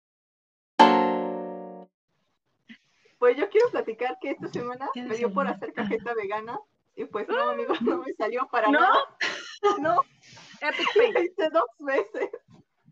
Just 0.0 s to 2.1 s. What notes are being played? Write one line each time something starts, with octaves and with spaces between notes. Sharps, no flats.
F#3 A#3 D4 A4 C5